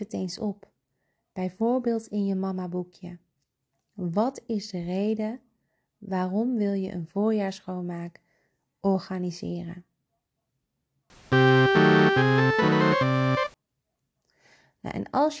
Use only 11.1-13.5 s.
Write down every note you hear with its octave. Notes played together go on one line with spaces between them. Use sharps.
C3 G4
D#3 F#3 A3
C3 G#4
A4
D#3 F#3 A3 B4
B4
C5
C#5
C3 D5
C5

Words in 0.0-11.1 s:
het eens op. Bijvoorbeeld in je mama boekje. Wat is de reden waarom wil je een voorjaarsschoonmaak organiseren?